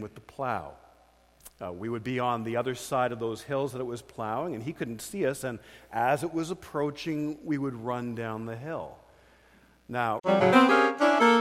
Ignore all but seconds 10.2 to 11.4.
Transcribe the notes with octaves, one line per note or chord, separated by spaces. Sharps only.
F2 F#3 G3
A2 C#3 F#3
B3 C4
C4 C#4 G4 G#4 A#4 F5
C#4 D4 E4
A#3 A4